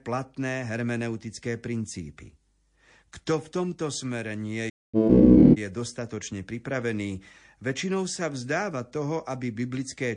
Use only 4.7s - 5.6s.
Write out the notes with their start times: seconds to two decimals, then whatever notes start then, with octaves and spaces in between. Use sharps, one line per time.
4.94 A2
5.09 B1
5.21 B1
5.37 D#1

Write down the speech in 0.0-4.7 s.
platné hermeneutické princípy. Kto v tomto smere nie